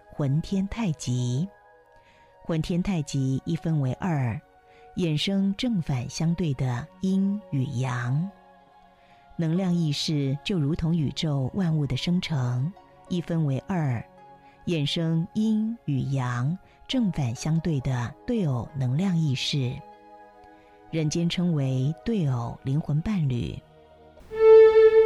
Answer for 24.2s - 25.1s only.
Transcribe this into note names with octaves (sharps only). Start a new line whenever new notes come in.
A4